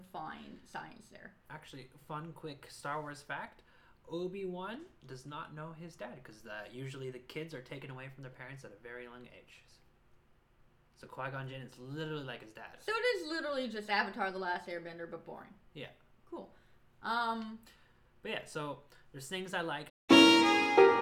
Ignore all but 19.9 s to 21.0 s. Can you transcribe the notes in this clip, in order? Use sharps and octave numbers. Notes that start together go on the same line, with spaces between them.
C#4 E4 A#4
G#4
G4 A#4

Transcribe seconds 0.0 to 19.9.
find signs there. Actually, fun, quick Star Wars fact: Obi Wan does not know his dad because usually the kids are taken away from their parents at a very young age. So Qui Gon Jinn is literally like his dad. So it is literally just Avatar: The Last Airbender, but boring. Yeah. Cool. Um, But yeah, so there's things I like.